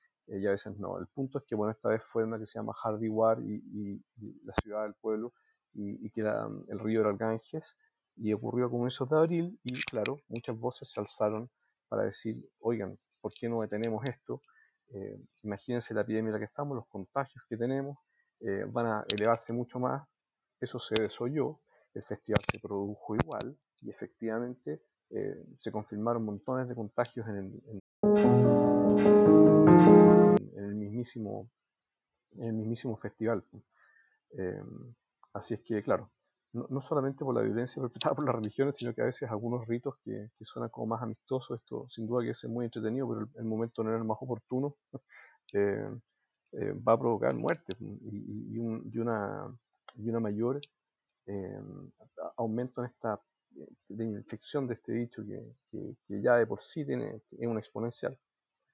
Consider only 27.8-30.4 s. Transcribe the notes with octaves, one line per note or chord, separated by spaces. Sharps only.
G#3
B2
D4
D4
G#3
G#3
D#3
D#3
F3
G#3
F4